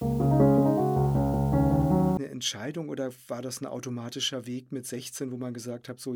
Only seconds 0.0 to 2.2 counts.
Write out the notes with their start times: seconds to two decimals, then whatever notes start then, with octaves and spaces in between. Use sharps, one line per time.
0.01 C#2 A#3
0.20 C#3
0.31 D#4
0.40 G#3 C#4
0.58 G#3
0.65 D#4
0.77 C#3 F#4
0.96 C#2
1.15 C#2 C#4
1.33 C#2
1.52 D#2 C#4
1.71 D#2
1.90 F#3